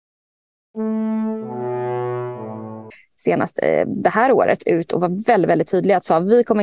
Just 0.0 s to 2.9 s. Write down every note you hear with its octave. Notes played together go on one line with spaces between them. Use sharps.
A3
B2
A2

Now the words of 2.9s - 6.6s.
senast eh, det här året ut och var väldigt, väldigt tydliga att sa vi kommer